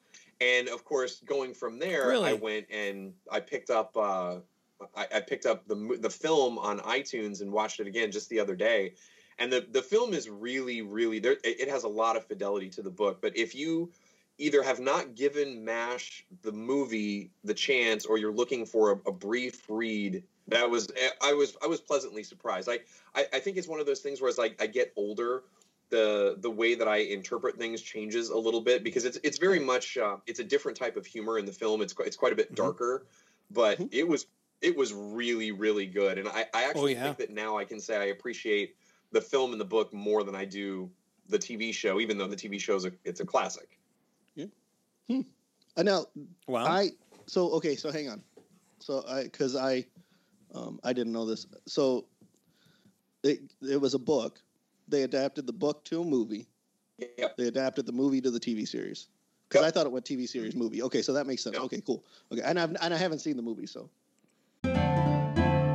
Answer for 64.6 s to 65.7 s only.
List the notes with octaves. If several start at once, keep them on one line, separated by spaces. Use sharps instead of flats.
C4
D3 A3 C4 D4
E4
D4
D3 A3 C4 E4